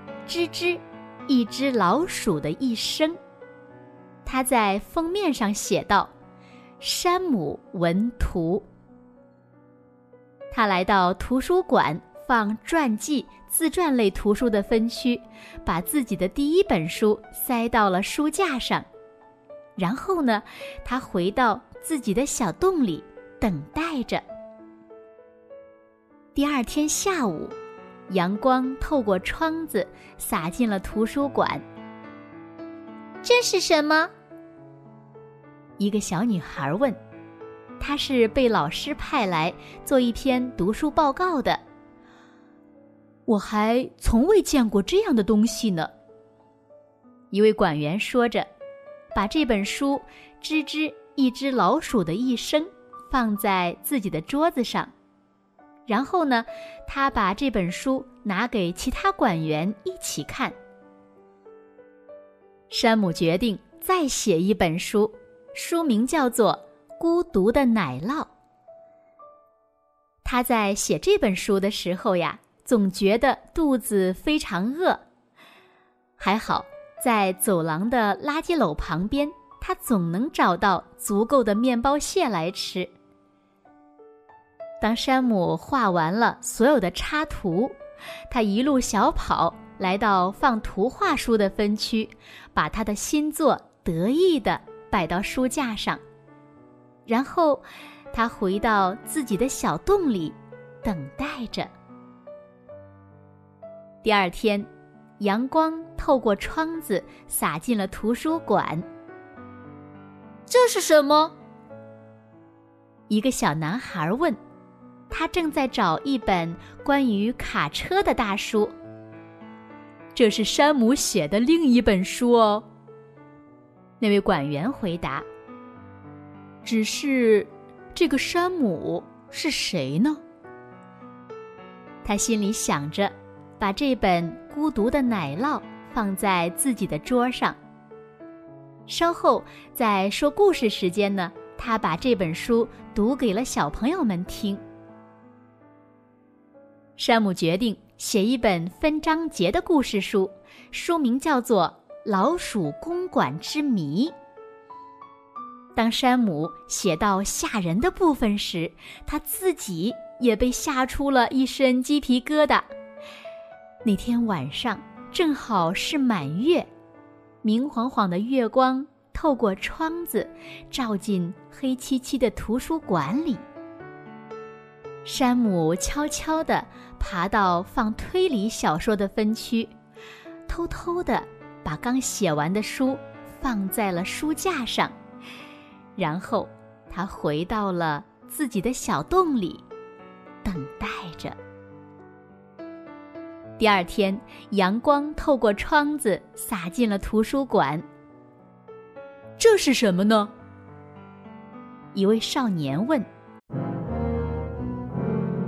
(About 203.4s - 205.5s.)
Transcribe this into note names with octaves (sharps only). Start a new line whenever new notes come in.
A#2 C#3 E3 F#3 C4
D#2 A2 D#3 A#3 C4
B1 B3
F#2 C#3 F3 G3 A3 A#3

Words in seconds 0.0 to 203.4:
《吱吱，一只老鼠的一生》。他在封面上写道。山姆文图。他来到图书馆放传记、自传类图书的分区，把自己的第一本书塞到了书架上。然后呢，他回到自己的小洞里等待着。第二天下午，阳光透过窗子洒进了图书馆。这是什么？一个小女孩问：“他是被老师派来做一篇读书报告的。”我还从未见过这样的东西呢。一位馆员说着，把这本书《吱吱一只老鼠的一生》放在自己的桌子上，然后呢，他把这本书拿给其他馆员一起看。山姆决定再写一本书，书名叫做《孤独的奶酪》。他在写这本书的时候呀，总觉得肚子非常饿。还好，在走廊的垃圾篓旁边，他总能找到足够的面包屑来吃。当山姆画完了所有的插图，他一路小跑。来到放图画书的分区，把他的新作得意地摆到书架上，然后他回到自己的小洞里，等待着。第二天，阳光透过窗子洒进了图书馆。这是什么？一个小男孩问。他正在找一本关于卡车的大书。这是山姆写的另一本书哦。那位管员回答：“只是，这个山姆是谁呢？”他心里想着，把这本《孤独的奶酪》放在自己的桌上。稍后在说故事时间呢，他把这本书读给了小朋友们听。山姆决定。写一本分章节的故事书，书名叫做《老鼠公馆之谜》。当山姆写到吓人的部分时，他自己也被吓出了一身鸡皮疙瘩。那天晚上正好是满月，明晃晃的月光透过窗子，照进黑漆漆的图书馆里。山姆悄悄地爬到放推理小说的分区，偷偷地把刚写完的书放在了书架上，然后他回到了自己的小洞里，等待着。第二天，阳光透过窗子洒进了图书馆。这是什么呢？一位少年问。